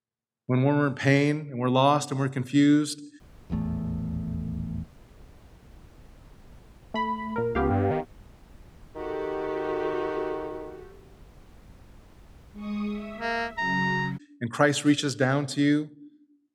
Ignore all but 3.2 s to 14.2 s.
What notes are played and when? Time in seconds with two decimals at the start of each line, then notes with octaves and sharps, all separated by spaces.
3.50 D#1 A1 E2 A3
6.94 A3 B5
7.36 A#2 A#4
7.55 C#2 B3 G4 F5
7.70 G2
7.91 D#3
8.95 D#3 F#4 G4 A4
12.52 G#3 C#6 D#6
12.88 E5
13.19 A#3
13.58 C#3 F#3 A#5